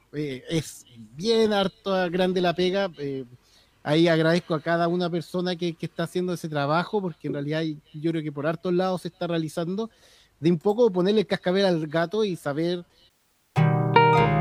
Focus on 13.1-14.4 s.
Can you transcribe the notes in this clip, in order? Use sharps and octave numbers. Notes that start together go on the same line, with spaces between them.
B2 D#3 G3
A#4
C#2 F5 D#6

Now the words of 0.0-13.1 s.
Eh, es bien harto grande la pega. ahí agradezco a cada una persona que, que, está haciendo ese trabajo, porque en realidad yo creo que por hartos lados se está realizando, de un poco ponerle el cascabel al gato y saber